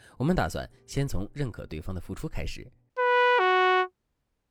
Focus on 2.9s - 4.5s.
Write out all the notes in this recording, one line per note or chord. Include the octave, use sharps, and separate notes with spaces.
B4
F#4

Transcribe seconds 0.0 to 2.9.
我们打算先从认可对方的付出开始，